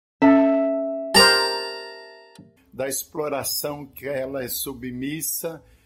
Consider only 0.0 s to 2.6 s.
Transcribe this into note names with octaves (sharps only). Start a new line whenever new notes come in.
C#4 A4 E5
G4 A#4 C5 A5 A#5